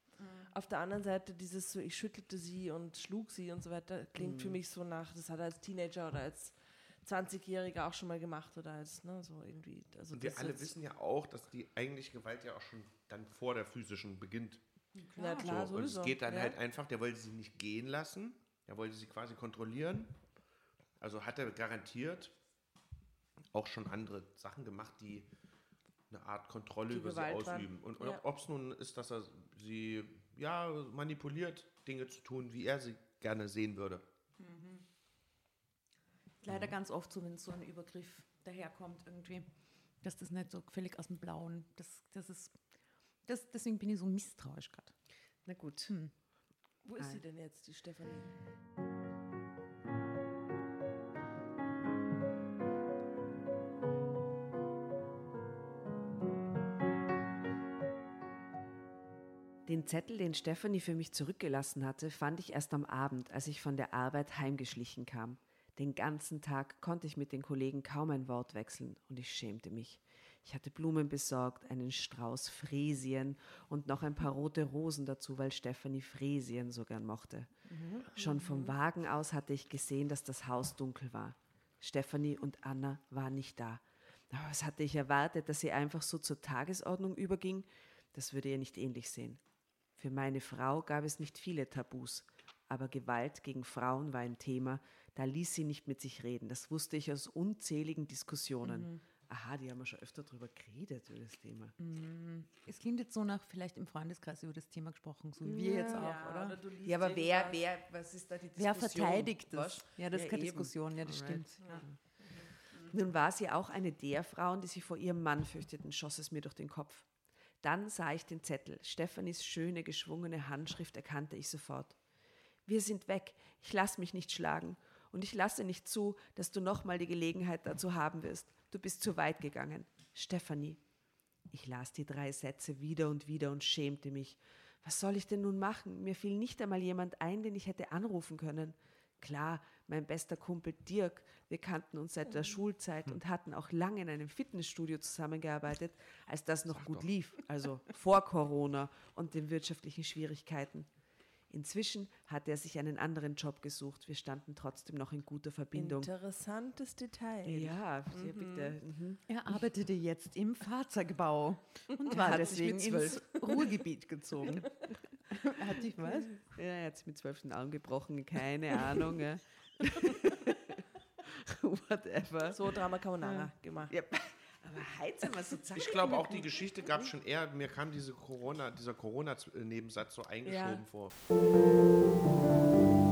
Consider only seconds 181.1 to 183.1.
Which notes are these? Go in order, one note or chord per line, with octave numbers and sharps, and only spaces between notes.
F3 A4
F3 A#4
F3 A4
F3 G4
D3 E4
D4
D3 E4
G2 G4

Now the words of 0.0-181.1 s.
Mhm. Auf der anderen Seite dieses so, ich schüttelte sie und schlug sie und so weiter, klingt Mhm. für mich so nach, das hat er als Teenager oder als 20-Jähriger auch schon mal gemacht oder als, ne, so irgendwie. Also Und wir das alle wissen ja auch, dass die eigentliche Gewalt ja auch schon dann vor der physischen beginnt. Ja, klar, so, und sowieso. es geht dann ja. halt einfach, der wollte sie nicht gehen lassen, der wollte sie quasi kontrollieren. Also hat er garantiert auch schon andere Sachen gemacht, die eine Art Kontrolle Die über Gewalt sie waren. ausüben. Und, und Ja. ob es nun ist, dass er sie ja manipuliert, Dinge zu tun, wie er sie gerne sehen würde. Leider ganz oft so, wenn so ein Übergriff daherkommt irgendwie, dass das nicht so völlig aus dem Blauen, das, das ist, das, deswegen bin ich so misstrauisch gerade. Na gut. Hm. Wo ist sie denn jetzt, die Stefanie? Den Zettel, den Stefanie für mich zurückgelassen hatte, fand ich erst am Abend, als ich von der Arbeit heimgeschlichen kam. Den ganzen Tag konnte ich mit den Kollegen kaum ein Wort wechseln und ich schämte mich. Ich hatte Blumen besorgt, einen Strauß Fräsien und noch ein paar rote Rosen dazu, weil Stefanie Fräsien so gern mochte. Schon vom Wagen aus hatte ich gesehen, dass das Haus dunkel war. Stefanie und Anna waren nicht da. Aber was hatte ich erwartet, dass sie einfach so zur Tagesordnung überging? Das würde ihr nicht ähnlich sehen. Für meine Frau gab es nicht viele Tabus, aber Gewalt gegen Frauen war ein Thema, da ließ sie nicht mit sich reden. Das wusste ich aus unzähligen Diskussionen. Aha, die haben wir schon öfter drüber geredet, über das Thema. Es klingt jetzt so nach vielleicht im Freundeskreis über das Thema gesprochen, so wie wir jetzt auch, Ja, oder? liest Ja, aber wer, irgendwas. wer, was ist da die Wer Diskussion? verteidigt das? Was? Ja, das ist keine eben. Diskussion, ja, das Alright. stimmt. Nun war sie auch eine der Frauen, die sich vor ihrem Mann fürchteten, schoss es mir durch den Kopf. Dann sah ich den Zettel. Stefanis schöne, geschwungene Handschrift erkannte ich sofort. Wir sind weg. Ich lass mich nicht schlagen. Und ich lasse nicht zu, dass du nochmal die Gelegenheit dazu haben wirst. Du bist zu weit gegangen. Stefanie. Ich las die drei Sätze wieder und wieder und schämte mich. Was soll ich denn nun machen? Mir fiel nicht einmal jemand ein, den ich hätte anrufen können. Klar, mein bester Kumpel Dirk, wir kannten uns seit der Schulzeit und hatten auch lange in einem Fitnessstudio zusammengearbeitet, als das noch gut lief, also vor Corona und den wirtschaftlichen Schwierigkeiten. Inzwischen hatte er sich einen anderen Job gesucht. Wir standen trotzdem noch in guter Verbindung. Interessantes Detail. Ja, sehr bitte. Mhm. Er arbeitete jetzt im Fahrzeugbau und war hat deswegen ins Ruhrgebiet gezogen. er hat dich was? Ja, er hat sich mit zwölf den Arm gebrochen, keine Ahnung. Ja. Whatever. So Drama Carbonara gemacht. Ja, aber sind wir so. Ich glaube auch die Geschichte gab es schon eher, mir kam diese Corona, dieser Corona-Nebensatz so eingeschoben Ja, vor.